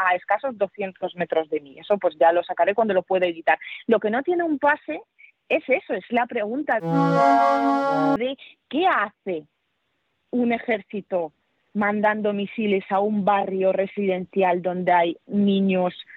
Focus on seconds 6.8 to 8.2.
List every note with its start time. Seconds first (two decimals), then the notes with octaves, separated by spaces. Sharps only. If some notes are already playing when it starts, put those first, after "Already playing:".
Already playing: E3
6.91 C#4
7.15 A#3
7.37 C#4
7.61 C#4
7.84 D#3